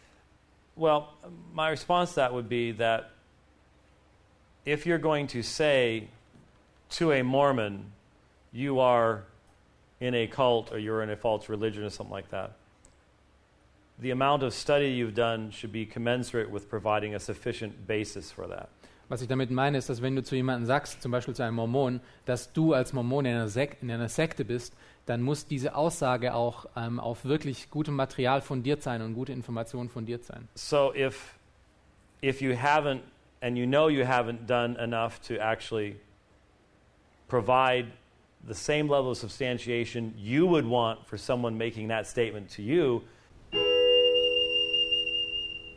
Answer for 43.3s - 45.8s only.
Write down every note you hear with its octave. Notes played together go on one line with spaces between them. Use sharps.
E4 G#4 B4 F7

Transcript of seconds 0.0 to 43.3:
Well, my response to that would be that if you're going to say to a Mormon, you are in a cult or you're in a false religion or something like that, the amount of study you've done should be commensurate with providing a sufficient basis for that. Was ich damit meine, ist, dass wenn du zu jemandem sagst, zum Beispiel zu einem Mormon, dass du als Mormon in einer, Sek in einer Sekte bist, dann muss diese Aussage auch ähm, auf wirklich gutem Material fundiert sein und gute Informationen fundiert sein. So if if you haven't and you know you haven't done enough to actually provide the same level of substantiation you would want for someone making that statement to you,